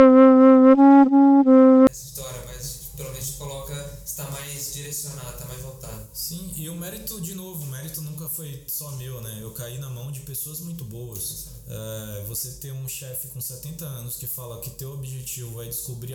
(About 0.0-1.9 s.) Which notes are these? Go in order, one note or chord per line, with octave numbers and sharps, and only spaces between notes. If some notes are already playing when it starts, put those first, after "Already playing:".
Already playing: C4
C#4
C4
C#4
C4